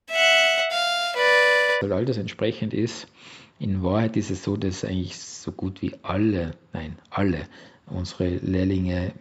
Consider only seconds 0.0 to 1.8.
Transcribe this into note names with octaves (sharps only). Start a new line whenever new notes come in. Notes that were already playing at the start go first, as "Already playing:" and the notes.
E5 F#5
F5
B4 D5